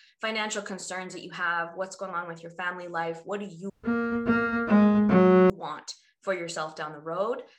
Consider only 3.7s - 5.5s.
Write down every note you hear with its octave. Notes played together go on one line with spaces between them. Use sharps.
A#3
A#3
G#3
F#3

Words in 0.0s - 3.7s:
financial concerns that you have what's going on with your family life what do you